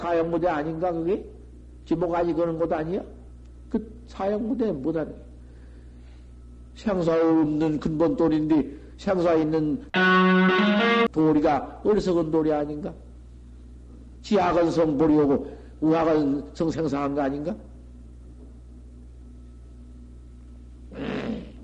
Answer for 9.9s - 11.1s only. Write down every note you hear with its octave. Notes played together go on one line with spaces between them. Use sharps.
F#3
F#3
G#3
A#3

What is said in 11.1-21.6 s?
도리가 어리석은 도리 아닌가? 지학은 성보리 오고 우학은 성생사한 거 아닌가?